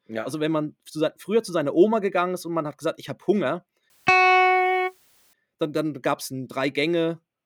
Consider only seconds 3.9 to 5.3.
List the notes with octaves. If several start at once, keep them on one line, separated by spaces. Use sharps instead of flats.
F#4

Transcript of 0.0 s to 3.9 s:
ja, Also wenn man zu früher zu seiner Oma gegangen ist und man hat gesagt, ich habe Hunger,